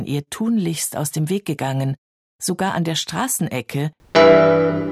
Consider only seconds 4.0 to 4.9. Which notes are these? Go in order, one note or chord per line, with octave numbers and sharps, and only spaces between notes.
G2 E3 B4 E5